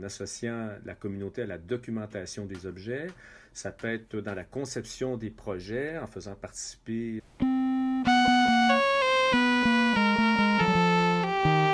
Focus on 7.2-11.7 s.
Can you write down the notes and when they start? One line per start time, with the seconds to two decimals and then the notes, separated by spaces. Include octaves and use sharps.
7.42 C4
8.06 B3 F#5
8.28 B3
8.48 A#3
8.70 C#5
9.02 C5
9.33 B3 B4
9.65 A#3
9.96 G#3 A#4
10.18 A3
10.39 G#3
10.60 F3 A4
10.68 F#3
10.75 F3
11.23 G4
11.45 D#3